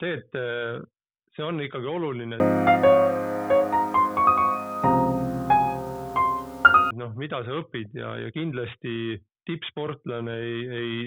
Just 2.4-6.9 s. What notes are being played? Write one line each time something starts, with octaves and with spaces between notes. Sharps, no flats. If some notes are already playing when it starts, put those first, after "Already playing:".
Already playing: G#2 F3 C4 D#4
F5
C#5
C#5
A#5
C6
C#6
D#6
C#6
C#2 C3 F3 C4 A#5
G#5
C6
F6
D#6